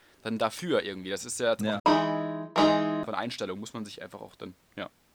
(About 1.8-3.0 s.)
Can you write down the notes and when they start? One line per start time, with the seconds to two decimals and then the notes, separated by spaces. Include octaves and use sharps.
1.86 E3 G#3 D#4 B5
2.56 E3 G#3 D#4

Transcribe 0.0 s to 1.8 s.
dann dafür irgendwie. Das ist ja, Ja.